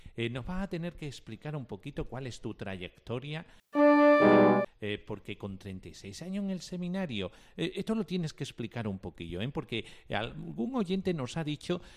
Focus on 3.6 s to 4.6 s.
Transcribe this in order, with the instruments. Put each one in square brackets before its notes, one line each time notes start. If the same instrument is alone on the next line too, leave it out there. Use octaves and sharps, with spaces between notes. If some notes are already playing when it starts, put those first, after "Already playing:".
[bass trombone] D4 [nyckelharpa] D5
[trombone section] B2 G3 G#3 [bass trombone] D#4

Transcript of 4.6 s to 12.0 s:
eh, porque con 36 años en el seminario, eh, esto lo tienes que explicar un poquillo, ¿eh? Porque algún oyente nos ha dicho